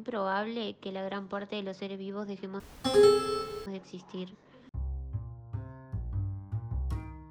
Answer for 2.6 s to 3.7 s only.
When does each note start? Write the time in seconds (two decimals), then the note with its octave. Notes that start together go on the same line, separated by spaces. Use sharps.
2.85 C4
2.94 G#4
3.03 A4